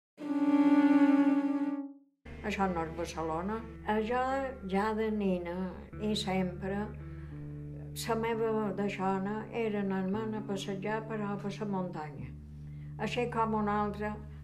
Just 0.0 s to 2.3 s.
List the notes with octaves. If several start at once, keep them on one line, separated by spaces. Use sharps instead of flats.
C#4 D4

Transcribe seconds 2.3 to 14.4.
això no és Barcelona. Eh, Jo, ja de nina, i sempre, la meva deixona era anar-me'n a passejar per la muntanya. Així com una altra,